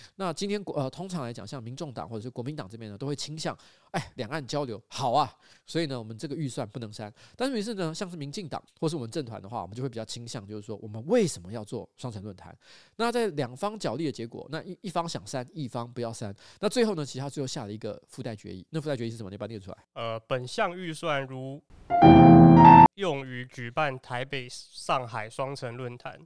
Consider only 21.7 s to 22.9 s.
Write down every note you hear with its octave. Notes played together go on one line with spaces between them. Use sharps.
F5
F1 E2 E3 G5
A#5
A5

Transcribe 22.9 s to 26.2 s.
用于举办台北、上海双城论坛。